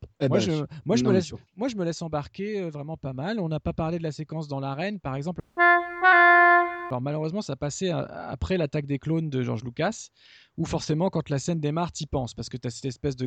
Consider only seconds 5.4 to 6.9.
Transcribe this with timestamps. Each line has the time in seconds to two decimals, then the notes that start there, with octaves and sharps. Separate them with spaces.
5.58 F4
6.03 F#4
6.12 F4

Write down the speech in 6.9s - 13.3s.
Alors, malheureusement, ça passait après l'attaque des clones de George Lucas, où forcément, quand la scène démarre, y penses, parce que tu as cette espèce de